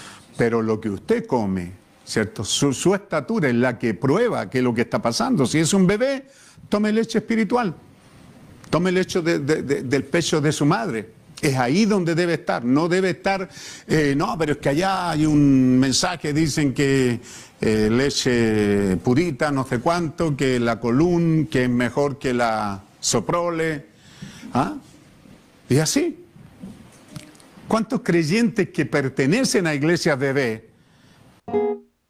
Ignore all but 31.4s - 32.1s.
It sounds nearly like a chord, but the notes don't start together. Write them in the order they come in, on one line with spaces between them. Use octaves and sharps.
A#3 B3 G#4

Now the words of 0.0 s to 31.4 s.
Pero lo que usted come, ¿cierto? Su, su estatura es la que prueba qué es lo que está pasando. Si es un bebé, tome leche espiritual. Tome el hecho de- de- de- del pecho de su madre. Es ahí donde debe estar. No debe estar, eh, no, pero es que allá hay un mensaje, dicen que eh, leche purita, no sé cuánto, que la column, que es mejor que la soprole. ¿Ah? Y así. ¿Cuántos creyentes que pertenecen a iglesias bebé